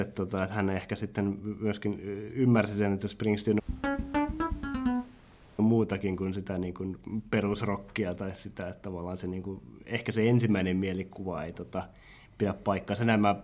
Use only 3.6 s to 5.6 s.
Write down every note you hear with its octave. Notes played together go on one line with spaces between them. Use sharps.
C4
C#4
C#4
D4
D#4
E4
D4
C#4
C4
B3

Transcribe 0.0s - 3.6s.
että, tota, että hän ehkä sitten myöskin ymmärsi sen, että Springsteen